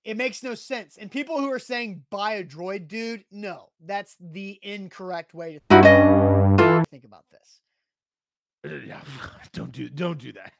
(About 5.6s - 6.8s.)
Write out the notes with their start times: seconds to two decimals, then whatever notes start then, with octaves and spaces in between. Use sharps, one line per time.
5.70 G2 D#4 E4 F#4
5.83 C#4 D#5
6.58 E3 F4 A4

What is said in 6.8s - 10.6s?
think about this. Uh, yeah, don't do don't do that.